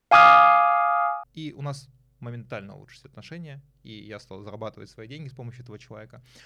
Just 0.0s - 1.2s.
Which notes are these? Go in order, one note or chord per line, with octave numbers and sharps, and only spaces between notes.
F5 G#5 D6 D#6 F6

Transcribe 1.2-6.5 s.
И у нас моментально улучшились отношения, и я стал зарабатывать свои деньги с помощью этого человека.